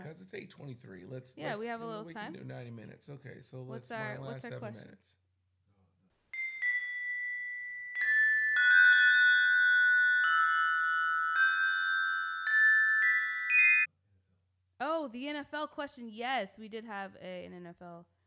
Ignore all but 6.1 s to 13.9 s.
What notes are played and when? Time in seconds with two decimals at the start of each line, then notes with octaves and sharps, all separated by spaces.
6.33 C7
6.62 B6
7.95 B6
8.01 A6
8.56 F#6
8.71 G6
8.85 A6
8.93 F#6
8.99 G6
10.24 E6
11.36 G6
12.47 A6
13.02 B6
13.50 D#7
13.59 C7